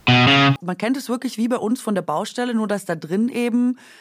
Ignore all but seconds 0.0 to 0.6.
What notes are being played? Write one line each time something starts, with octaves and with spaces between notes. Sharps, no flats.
B2
C#3